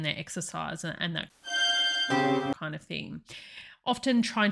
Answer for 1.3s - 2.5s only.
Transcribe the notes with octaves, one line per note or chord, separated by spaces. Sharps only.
F5 G6
C#3 C4 G4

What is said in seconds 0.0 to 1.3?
their exercise and, that